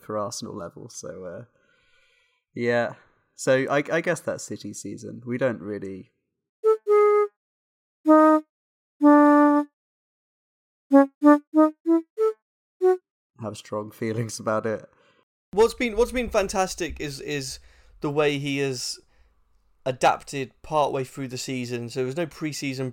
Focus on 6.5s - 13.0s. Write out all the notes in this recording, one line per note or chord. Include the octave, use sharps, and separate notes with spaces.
A4
G#4
D#4
D4
C#4
D4
D#4
E4
A4
F#4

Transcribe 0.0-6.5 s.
for Arsenal level. So uh, yeah, so I, I guess that's City season. We don't really